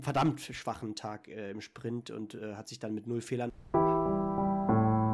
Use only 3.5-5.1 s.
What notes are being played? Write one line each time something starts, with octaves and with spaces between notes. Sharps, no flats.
E3 E4 G4
G3
G3
A2